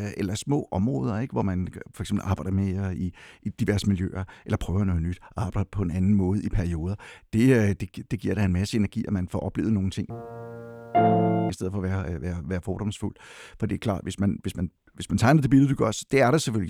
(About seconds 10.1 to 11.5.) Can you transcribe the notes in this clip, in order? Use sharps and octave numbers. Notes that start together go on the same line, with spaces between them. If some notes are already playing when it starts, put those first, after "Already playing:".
Already playing: A#2 A#3
A2 F3 A3 F5